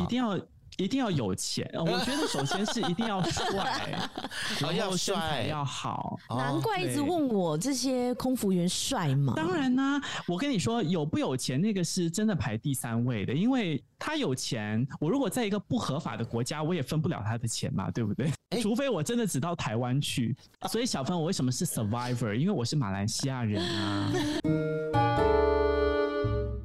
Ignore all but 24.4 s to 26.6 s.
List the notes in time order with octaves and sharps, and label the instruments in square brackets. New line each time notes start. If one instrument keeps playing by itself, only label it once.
[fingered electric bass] D#3 D4 [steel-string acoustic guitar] D#4 [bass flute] A#4
[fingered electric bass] A#2 [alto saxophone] D4 [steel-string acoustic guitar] G#5
[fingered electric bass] C#2 [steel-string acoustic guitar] E4 A4 [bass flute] G#4
[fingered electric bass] C2 A2